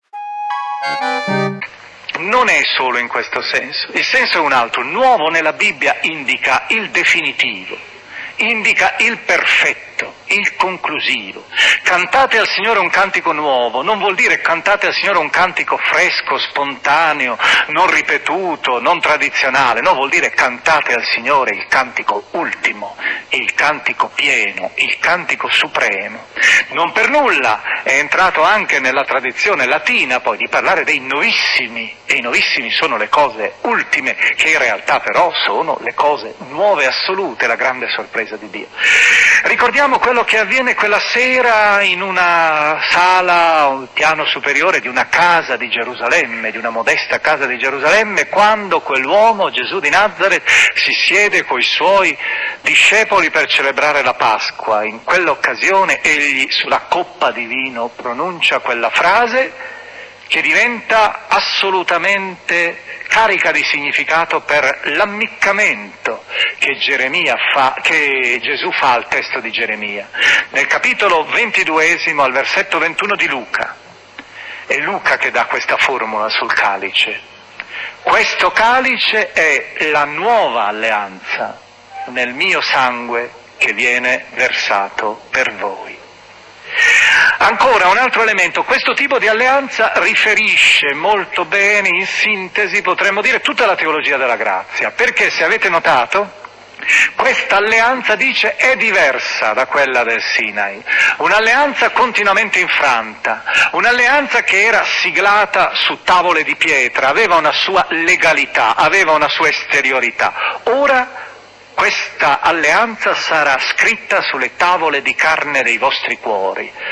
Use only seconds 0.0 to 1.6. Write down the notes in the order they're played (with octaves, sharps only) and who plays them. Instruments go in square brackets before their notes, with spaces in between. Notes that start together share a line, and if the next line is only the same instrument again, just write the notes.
[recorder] G#5
[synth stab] B5 C#6 G#6
[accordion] D2 F5 G6 [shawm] C#5
[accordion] C4 B4 G5 [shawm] D5
[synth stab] C#3 G3 [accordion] D#4 G4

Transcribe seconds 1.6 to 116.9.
Non è solo in questo senso, il senso è un altro. Nuovo nella Bibbia indica il definitivo, indica il perfetto, il conclusivo. Cantate al Signore un cantico nuovo, non vuol dire cantate al Signore un cantico fresco, spontaneo, non ripetuto, non tradizionale, no, vuol dire cantate al Signore il cantico ultimo, il cantico pieno, il cantico supremo. Non per nulla è entrato anche nella tradizione latina poi di parlare dei novissimi, e i novissimi sono le cose ultime, che in realtà però sono le cose nuove assolute, la grande sorpresa di Dio. Ricordiamo quello quello che avviene quella sera in una sala, un piano superiore di una casa di Gerusalemme, di una modesta casa di Gerusalemme, quando quell'uomo, Gesù di Nazareth, si siede coi suoi discepoli per celebrare la Pasqua. In quell'occasione egli sulla coppa di vino pronuncia quella frase che diventa assolutamente carica di significato per l'ammiccamento che, fa, che, Gesù fa al testo di Geremia. Nel capitolo ventiduesimo al versetto 21 di Luca, è Luca che dà questa formula sul calice. Questo calice è la nuova alleanza nel mio sangue che viene versato per voi. Ancora un altro elemento, questo tipo di alleanza riferisce molto bene, in sintesi potremmo dire, tutta la teologia della grazia, perché se avete notato, questa alleanza dice è diversa da quella del Sinai, un'alleanza continuamente infranta, un'alleanza che era siglata su tavole di pietra, aveva una sua legalità, aveva una sua esteriorità. Ora questa alleanza sarà scritta sulle tavole di carne dei vostri cuori.